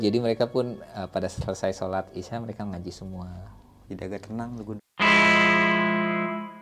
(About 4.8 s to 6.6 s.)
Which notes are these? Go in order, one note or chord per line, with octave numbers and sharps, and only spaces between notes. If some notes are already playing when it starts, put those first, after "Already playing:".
F3 G#3 E4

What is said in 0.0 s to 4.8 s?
Jadi mereka pun uh, pada selesai sholat isya mereka ngaji semua Jadi agak tenang di gunung.